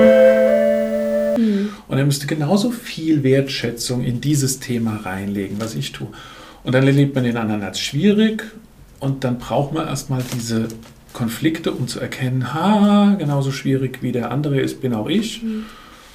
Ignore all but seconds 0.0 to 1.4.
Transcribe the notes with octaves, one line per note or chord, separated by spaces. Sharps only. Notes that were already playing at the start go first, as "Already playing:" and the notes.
Already playing: A3 C5
D5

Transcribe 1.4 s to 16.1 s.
Mhm. Und er müsste genauso viel Wertschätzung in dieses Thema reinlegen, was ich tue. Und dann erlebt man den anderen als schwierig und dann braucht man erstmal diese Konflikte, um zu erkennen, ha, genauso schwierig wie der andere ist, bin auch ich. Mhm.